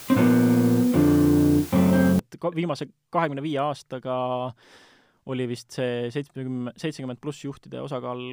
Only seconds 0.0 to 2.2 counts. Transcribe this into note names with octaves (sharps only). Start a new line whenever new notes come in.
C4
A#2 F3 A#3 B3
F2 D3 F3
F#2 C#3 F#3 A3 C4
C4